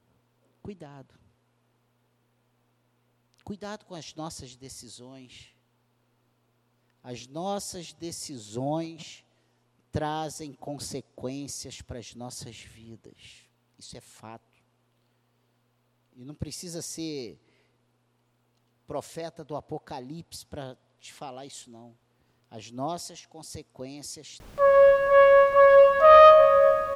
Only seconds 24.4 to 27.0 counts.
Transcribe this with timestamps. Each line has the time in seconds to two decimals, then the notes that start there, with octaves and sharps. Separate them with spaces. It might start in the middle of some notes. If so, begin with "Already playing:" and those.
24.60 C#5
25.09 C#5
25.55 C#5
26.02 D#5
26.39 C#5